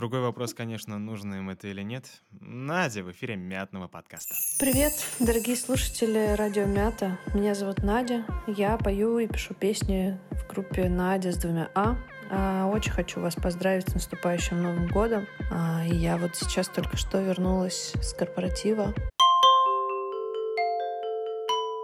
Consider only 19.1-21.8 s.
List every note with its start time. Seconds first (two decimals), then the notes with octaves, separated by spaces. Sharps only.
19.20 F5 C6
19.43 C5 C6
19.66 G4
19.89 G4
20.12 A4
20.35 A4
20.57 F5
20.80 C5
21.03 A4
21.26 A4
21.48 A4 B5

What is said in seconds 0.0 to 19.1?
Другой вопрос, конечно, нужно им это или нет. Надя в эфире Мятного подкаста. Привет, дорогие слушатели Радио Мята. Меня зовут Надя. Я пою и пишу песни в группе Надя с двумя А. А, Очень хочу вас поздравить с наступающим Новым годом. А, я вот сейчас только что вернулась с корпоратива.